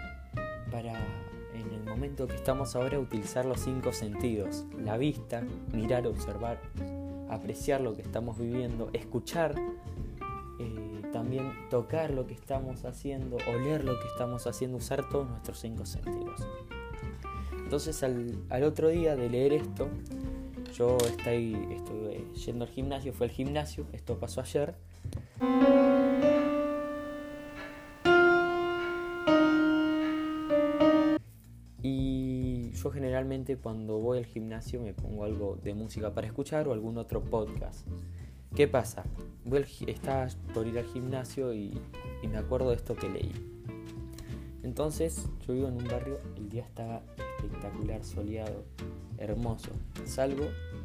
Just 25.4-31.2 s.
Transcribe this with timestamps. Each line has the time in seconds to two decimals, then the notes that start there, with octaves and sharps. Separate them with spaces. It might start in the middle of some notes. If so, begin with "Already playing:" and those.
Already playing: B3 C4
25.61 C#4
26.22 D4
28.05 F4
29.27 D#4
30.50 D4
30.80 D#4